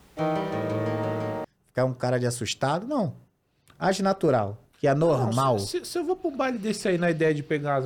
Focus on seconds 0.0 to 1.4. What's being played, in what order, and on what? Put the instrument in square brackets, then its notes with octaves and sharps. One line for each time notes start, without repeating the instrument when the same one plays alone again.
[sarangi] D#3 [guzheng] E3
[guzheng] G3
[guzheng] A2 [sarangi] D#3
[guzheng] A2
A#3
F#3
A#3